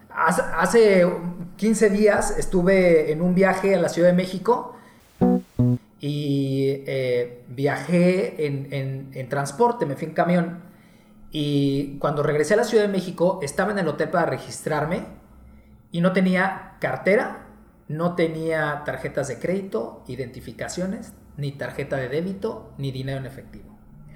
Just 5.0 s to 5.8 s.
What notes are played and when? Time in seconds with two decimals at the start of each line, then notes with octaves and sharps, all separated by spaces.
5.21 F#3 B3
5.59 B2